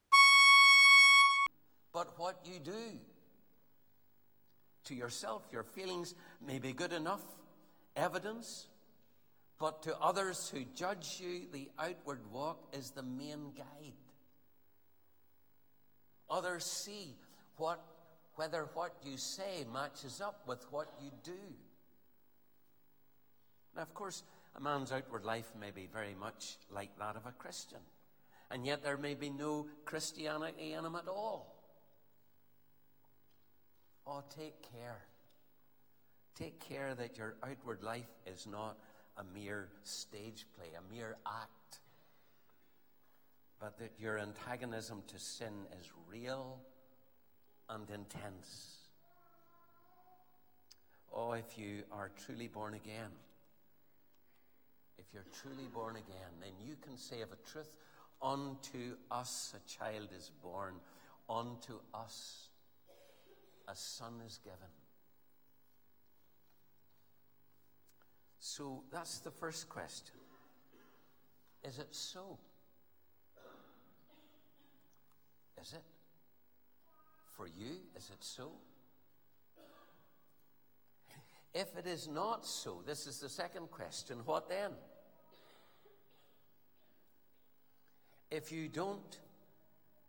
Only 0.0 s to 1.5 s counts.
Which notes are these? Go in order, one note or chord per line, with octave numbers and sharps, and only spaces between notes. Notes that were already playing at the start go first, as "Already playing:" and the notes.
C#6